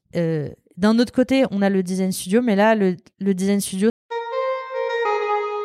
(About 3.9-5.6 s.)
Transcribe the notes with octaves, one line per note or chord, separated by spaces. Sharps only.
A#4
C5
A#4
A#4
G#4
G#4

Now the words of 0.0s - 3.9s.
euh, d'un autre côté on a le design studio mais là le, le design studio